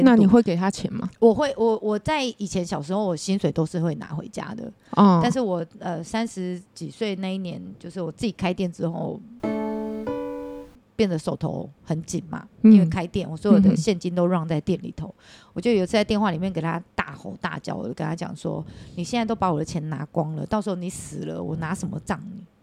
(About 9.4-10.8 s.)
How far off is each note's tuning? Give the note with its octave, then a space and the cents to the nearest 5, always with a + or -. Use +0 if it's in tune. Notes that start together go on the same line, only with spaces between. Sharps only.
A3 -20 D4 -35 A4 -25
D4 -35 B4 -10